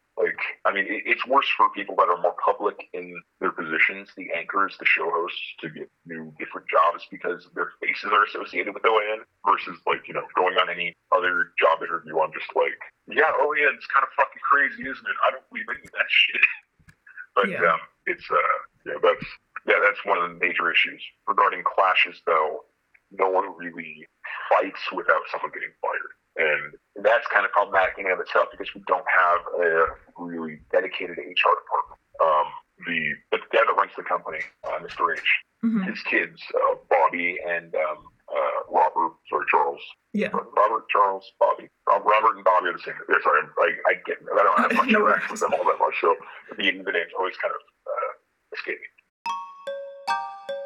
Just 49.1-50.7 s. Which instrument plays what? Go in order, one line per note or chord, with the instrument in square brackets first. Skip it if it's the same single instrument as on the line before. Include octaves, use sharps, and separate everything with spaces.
[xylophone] A#5 C#6
C#5
G5 A#5 D6 G6
C#5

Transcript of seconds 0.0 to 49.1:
like, I mean, it, it's worse for people that are more public in their positions, the anchors, the show hosts, to get new, different jobs because their faces are associated with OAN versus like, you know, going on any other job interview. I'm just like, yeah, OAN's kind of fucking crazy, isn't it? I don't believe any of that shit. but Yeah. um, it's, uh, yeah, that's, yeah, that's one of the major issues. Regarding clashes, though, no one really fights without someone getting fired. And that's kind of problematic in and of itself because we don't have a really dedicated HR department. Um, the, the guy that runs the company, uh, Mr. H, Mhm. his kids, uh, Bobby and um, uh, Robert, sorry, Charles, Yeah. Robert, Charles, Bobby. Rob- Robert and Bobby are the same. Yeah, sorry, I, I get. I don't have much No interaction with them all that much, so the, the names always kind of uh, escape me.